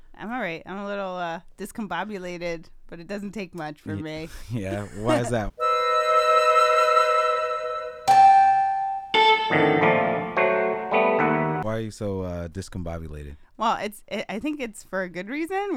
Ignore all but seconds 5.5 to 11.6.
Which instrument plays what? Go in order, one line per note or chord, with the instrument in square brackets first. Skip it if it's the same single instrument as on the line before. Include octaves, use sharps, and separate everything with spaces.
[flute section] B4 C5 D#5 E6
[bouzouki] G5 A5
[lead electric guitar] A4
[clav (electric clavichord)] F2 A2 D3 D#3
A#1 F3 A3 F4 D5
F#3 A3 F#4 C5
G3 A3 B3
D#2 E5 F#5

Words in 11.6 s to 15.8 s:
Why are you so uh, discombobulated? Well, it's. It, I think it's for a good reason.